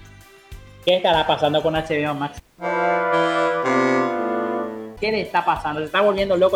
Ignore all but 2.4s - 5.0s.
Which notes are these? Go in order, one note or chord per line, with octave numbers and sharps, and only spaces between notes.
F3 E4 B4 D5 F5
E3
C3 B3 D4 F4
A2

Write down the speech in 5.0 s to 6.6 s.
¿Qué le está pasando? ¿Se está volviendo loco?